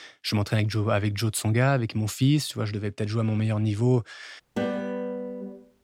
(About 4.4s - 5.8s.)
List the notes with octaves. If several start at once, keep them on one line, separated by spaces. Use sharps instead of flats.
G3 B3